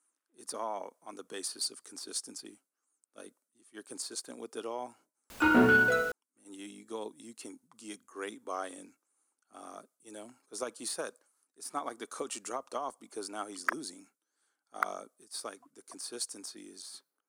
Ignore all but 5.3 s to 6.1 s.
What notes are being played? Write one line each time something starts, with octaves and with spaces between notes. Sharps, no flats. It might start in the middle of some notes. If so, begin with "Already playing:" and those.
C#2 D#4 A#5 F6 F#6 D#7
B2 F#3 A3 B3 F#4
A4 F#6
B4 E5 E6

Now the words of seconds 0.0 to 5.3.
it's all on the basis of consistency. Like if you're consistent with it all,